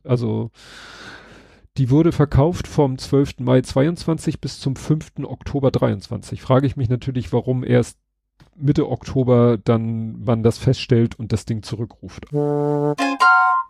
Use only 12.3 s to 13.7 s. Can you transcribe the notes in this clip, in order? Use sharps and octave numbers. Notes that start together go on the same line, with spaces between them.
D3
C#4 F4 C5 G#5
F#5 A#5 C6 F6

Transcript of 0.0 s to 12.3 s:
Also, die wurde verkauft vom 12. Mai 22 bis zum 5. Oktober 23. Frage ich mich natürlich, warum erst Mitte Oktober dann man das feststellt und das Ding zurückruft.